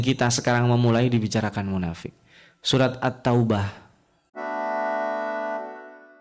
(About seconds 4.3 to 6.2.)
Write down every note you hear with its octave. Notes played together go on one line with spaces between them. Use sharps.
A3 B3 D4 F#4 E5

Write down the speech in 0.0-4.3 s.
kita sekarang memulai dibicarakan munafik. Surat At-Taubah.